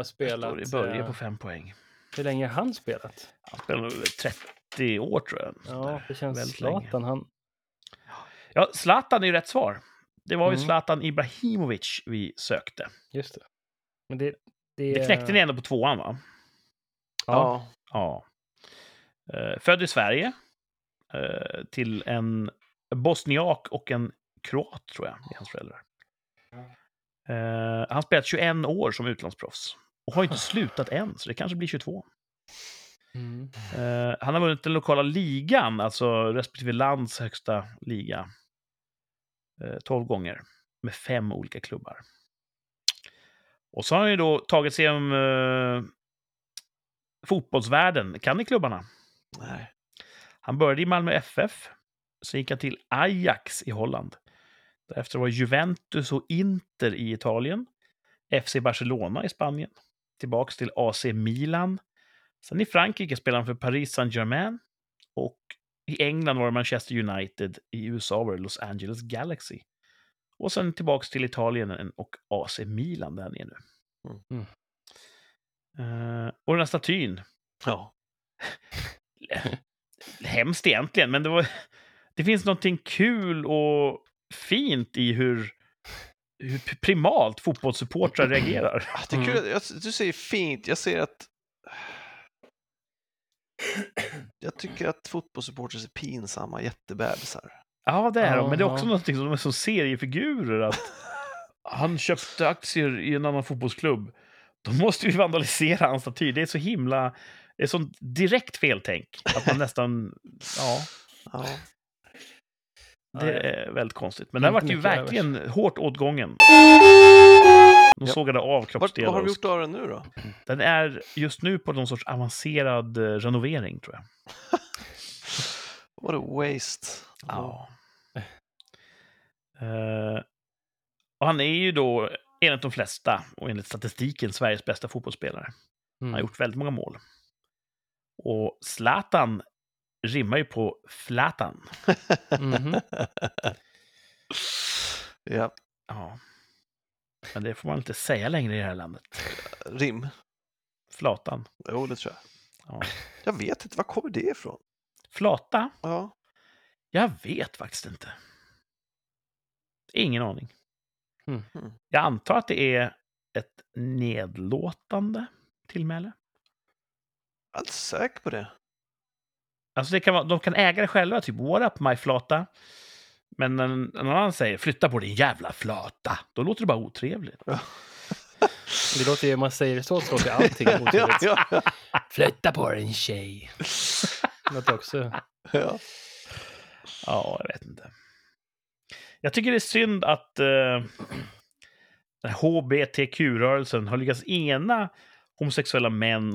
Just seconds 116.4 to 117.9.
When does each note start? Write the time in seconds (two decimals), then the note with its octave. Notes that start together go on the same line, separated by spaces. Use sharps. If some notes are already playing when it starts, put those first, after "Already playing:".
Already playing: A5
116.49 D#4
116.81 G4 A5
117.43 F#4 G#5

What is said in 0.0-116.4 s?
spelat? står det Börje eh, på fem poäng. Hur länge har han spelat? Han spelade nog 30 år tror jag. Ja, det känns väldigt länge. Zlatan. Han... Ja, Zlatan är ju rätt svar. Det var ju Mm. Zlatan Ibrahimovic vi sökte. Just det. Men det... Det, Det knäckte ni ändå på tvåan, va? Ja. Ja. Ja. Eh, född i Sverige. Eh, till en bosniak och en kroat, tror jag, är hans föräldrar. Eh, han spelat 21 år som utlandsproffs. Och har inte slutat än, så det kanske blir 22. Mm. Eh, han har vunnit den lokala ligan, alltså respektive lands högsta liga, eh, 12 gånger. Med fem olika klubbar. Och så har han ju då tagit sig om eh, fotbollsvärlden. Kan ni klubbarna? Nej. Han började i Malmö FF. Sen gick han till Ajax i Holland. Därefter var Juventus och Inter i Italien. FC Barcelona i Spanien. Tillbaks till AC Milan. Sen i Frankrike spelade han för Paris Saint-Germain. Och i England var det Manchester United. I USA var det Los Angeles Galaxy. Och sen tillbaks till Italien och AC Milan där han är nu. Mm. Eh, och den här statyn, Ja. hemskt egentligen, men det var... Det finns någonting kul och fint i hur, hur primalt fotbollssupportrar reagerar. Ah, Det är kul, jag, du säger fint, jag ser att... Jag tycker att fotbollssupporters är pinsamma jättebebisar. Ja, det är de, men det är också någonting som de är som seriefigurer. Att han köpte aktier i en annan fotbollsklubb. Då måste vi vandalisera hans staty. Det är så himla... Det är sånt direkt feltänk. Att man nästan... Ja, Ja. Det Nej. är väldigt konstigt. Men den vart ju verkligen hårt åtgången.